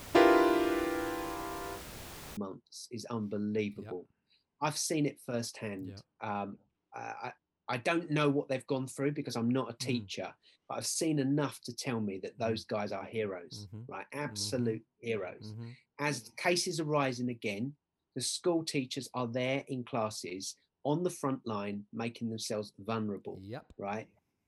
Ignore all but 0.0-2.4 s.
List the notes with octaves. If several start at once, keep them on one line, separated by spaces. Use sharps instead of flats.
D4 E4 F4 G4 A#4 B4